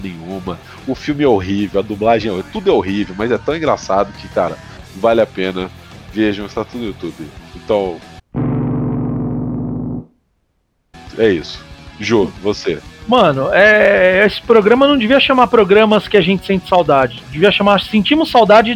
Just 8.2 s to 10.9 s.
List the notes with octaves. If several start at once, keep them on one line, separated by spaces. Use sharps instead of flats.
A1 B2 D3